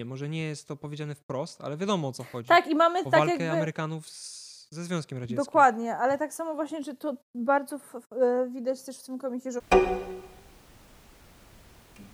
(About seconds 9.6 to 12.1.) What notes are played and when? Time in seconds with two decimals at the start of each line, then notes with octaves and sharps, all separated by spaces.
9.72 F#3 D#4 F#4 G4 B4